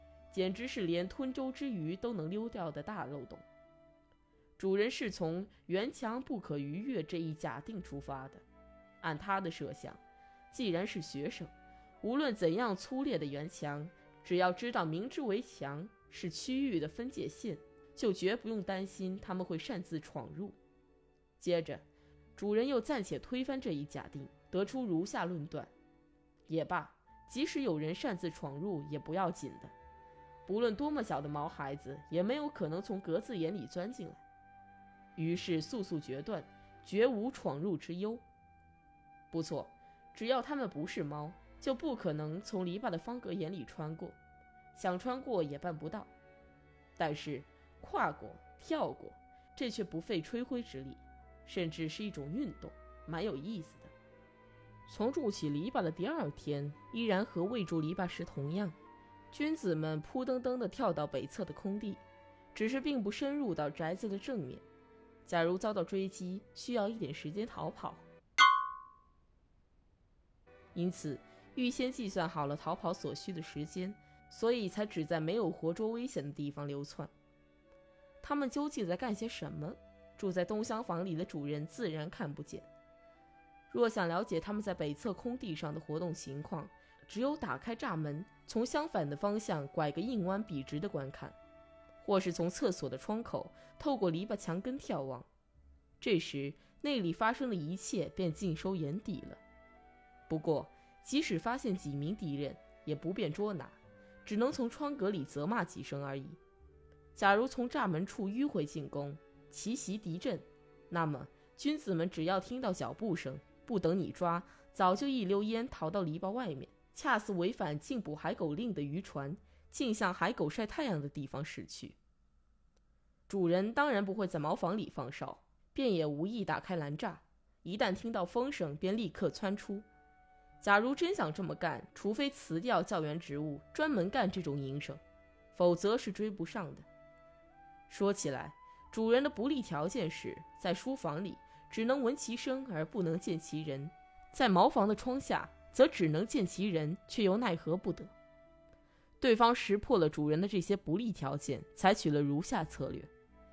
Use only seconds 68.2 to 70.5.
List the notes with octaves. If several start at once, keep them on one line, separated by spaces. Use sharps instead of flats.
C6 C#6 D#6 F#6 C7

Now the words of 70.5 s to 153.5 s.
因此预先计算好了逃跑所需的时间，所以才只在没有活捉危险的地方流窜。他们究竟在干些什么？住在东厢房里的主人自然看不见。若想了解他们在北侧空地上的活动情况，只有打开栅门，从相反的方向拐个硬弯笔直的观看，或是从厕所的窗口透过篱笆墙根眺望。这时，那里发生的一切便尽收眼底了。不过，即使发现几名敌人，也不便捉拿，只能从窗格里责骂几声而已。假如从栅门处迂回进攻，奇袭敌阵，那么君子们只要听到脚步声，不等你抓，早就一溜烟逃到篱笆外面，恰似违反禁捕海狗令的渔船，径向海狗晒太阳的地方驶去。主人当然不会在茅房里放哨。便也无意打开栏栅，一旦听到风声，便立刻窜出。假如真想这么干，除非辞掉教员职务，专门干这种营生，否则是追不上的。说起来，主人的不利条件是在书房里只能闻其声而不能见其人，在茅房的窗下则只能见其人，却又奈何不得。对方识破了主人的这些不利条件，采取了如下策略。